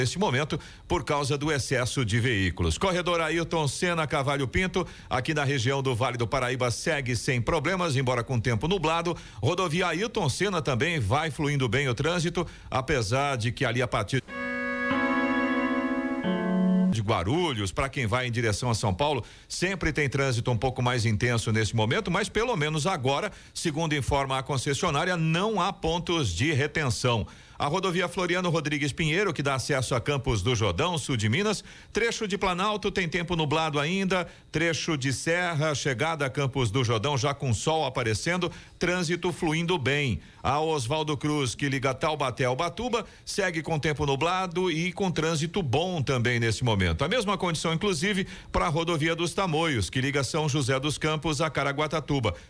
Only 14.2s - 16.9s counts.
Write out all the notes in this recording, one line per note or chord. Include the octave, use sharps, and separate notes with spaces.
B3 C#5
C4 C#4 E4
F#3 A3 F4